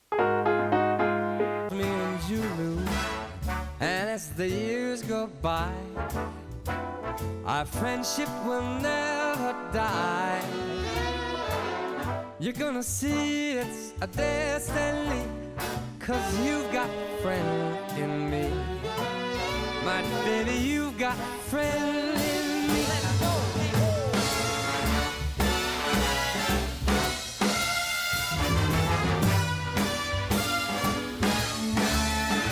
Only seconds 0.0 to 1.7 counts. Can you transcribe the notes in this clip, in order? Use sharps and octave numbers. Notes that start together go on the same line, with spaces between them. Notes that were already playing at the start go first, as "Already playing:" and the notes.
G#4
G#2 F#4 A#4
F4 G#4
G#2
D#4 F#4
G#2 F4 G#4
G#3